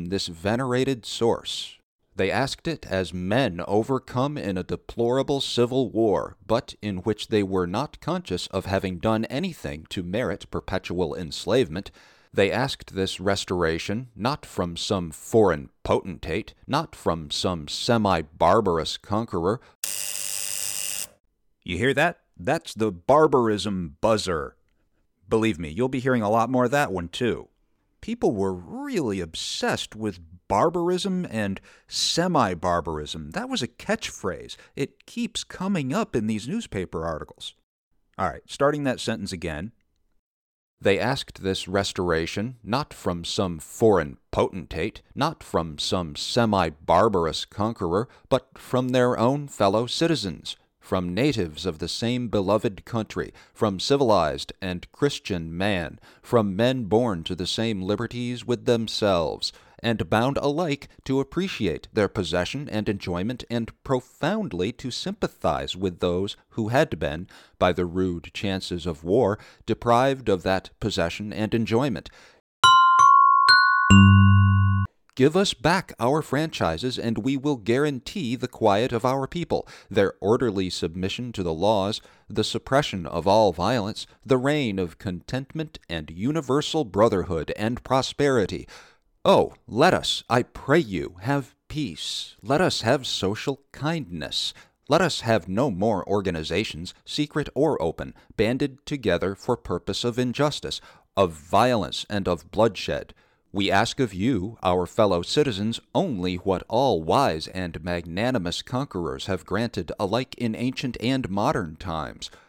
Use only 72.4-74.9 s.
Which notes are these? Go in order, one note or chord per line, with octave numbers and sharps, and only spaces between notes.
C6 F6
C#6
F#6
G2 F7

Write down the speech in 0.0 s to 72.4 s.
this venerated source. They asked it as men overcome in a deplorable civil war, but in which they were not conscious of having done anything to merit perpetual enslavement, they asked this restoration not from some foreign potentate, not from some semi barbarous conqueror. You hear that? That's the barbarism buzzer. Believe me, you'll be hearing a lot more of that one too. People were really obsessed with barbarism and semi barbarism. That was a catchphrase. It keeps coming up in these newspaper articles. All right, starting that sentence again. They asked this restoration not from some foreign potentate, not from some semi barbarous conqueror, but from their own fellow citizens, from natives of the same beloved country, from civilized and Christian man, from men born to the same liberties with themselves, and bound alike to appreciate their possession and enjoyment and profoundly to sympathize with those who had been, by the rude chances of war, deprived of that possession and enjoyment.